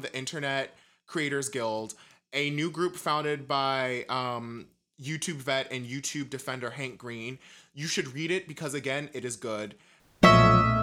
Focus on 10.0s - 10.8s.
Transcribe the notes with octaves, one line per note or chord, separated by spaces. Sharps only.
B1 A#2 F3 F#3 A3 C#4 D#5 E5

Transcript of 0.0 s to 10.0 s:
the Internet Creators Guild, a new group founded by um, YouTube vet and YouTube defender Hank Green. You should read it because again, it is good.